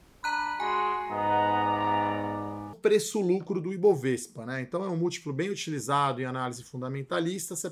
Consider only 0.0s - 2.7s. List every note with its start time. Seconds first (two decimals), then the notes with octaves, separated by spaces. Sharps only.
0.24 D4 A#5 B5 F#6
0.60 G#3 F#4 G#5 C6
1.11 G#2 B3 D#5 F#5 A#5
1.63 B3 D5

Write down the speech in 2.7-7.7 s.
preço-lucro do Ibovespa. Né? Então é um múltiplo bem utilizado em análise fundamentalista. Você